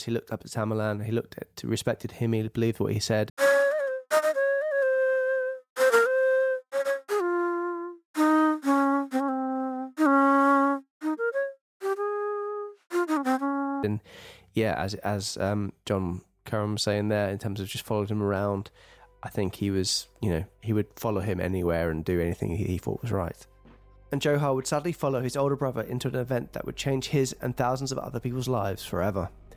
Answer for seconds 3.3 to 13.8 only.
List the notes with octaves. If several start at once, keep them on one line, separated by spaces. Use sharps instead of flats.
C#5
D#5
C#5
C5
D#5
D#5
C#5
D#5
C#5
C5
C5
A#4
C5
C#5
C#5
G#4
F4
D#4
C#4
C4
C#4
C4
D#4
C#4
D#4
A#4
C#5
G4
G#4
F4
D#4
C#4
C4
C#4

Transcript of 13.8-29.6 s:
and yeah, as as um, John Curran was saying there, in terms of just followed him around, I think he was, you know, he would follow him anywhere and do anything he, thought was right. And Dzhokhar would sadly follow his older brother into an event that would change his and thousands of other people's lives forever.